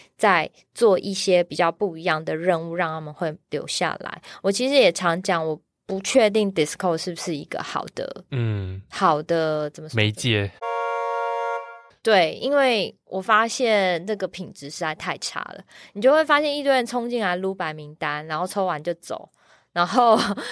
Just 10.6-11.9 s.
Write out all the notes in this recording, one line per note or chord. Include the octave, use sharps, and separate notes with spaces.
A#4 C#5 F5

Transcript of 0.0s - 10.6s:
再做一些比较不一样的任务，让他们会留下来。我其实也常讲我。不确定 Discord 是不是一个好的，嗯，好的怎么说媒介？